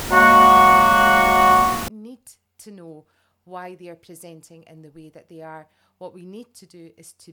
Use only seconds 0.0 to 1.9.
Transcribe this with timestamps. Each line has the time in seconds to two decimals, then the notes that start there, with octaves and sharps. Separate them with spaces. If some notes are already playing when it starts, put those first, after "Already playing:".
0.10 F#3 G#3 A#3 F#4